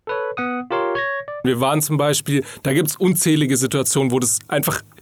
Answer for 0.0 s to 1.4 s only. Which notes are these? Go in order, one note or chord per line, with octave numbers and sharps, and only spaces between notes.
A4 B4 C#5
B3 F#5 D#6
F4 G4 A#4 C#5 C6
C#5 G#6 A#6
D5